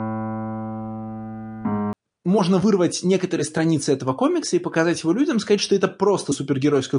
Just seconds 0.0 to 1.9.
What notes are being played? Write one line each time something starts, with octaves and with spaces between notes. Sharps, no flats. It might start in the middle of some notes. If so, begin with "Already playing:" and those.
Already playing: A2
G#2